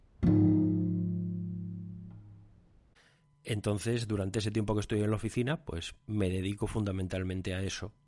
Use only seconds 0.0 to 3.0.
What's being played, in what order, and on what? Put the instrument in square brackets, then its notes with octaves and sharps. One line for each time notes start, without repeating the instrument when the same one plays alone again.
[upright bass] G#2 F3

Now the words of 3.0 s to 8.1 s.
Entonces, durante ese tiempo que estoy en la oficina, pues me dedico fundamentalmente a eso